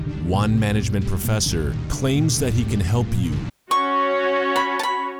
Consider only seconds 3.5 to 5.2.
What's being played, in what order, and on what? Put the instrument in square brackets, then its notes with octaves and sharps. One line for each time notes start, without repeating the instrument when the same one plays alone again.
[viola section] C#4 F#4 C#5 [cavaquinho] C#6
[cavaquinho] B5
A5
B5